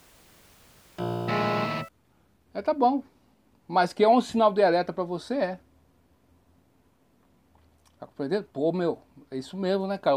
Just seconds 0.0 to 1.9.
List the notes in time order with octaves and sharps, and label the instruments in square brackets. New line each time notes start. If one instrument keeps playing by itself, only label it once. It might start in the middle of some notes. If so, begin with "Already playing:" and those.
[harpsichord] A#1
[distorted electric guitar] D#2 A2 [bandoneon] G#3 [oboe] E5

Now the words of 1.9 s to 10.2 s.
é, tá bom. Mas que é um sinal de alerta para você, é. Tá compreendendo? Pô, meu, é isso mesmo, né, cara?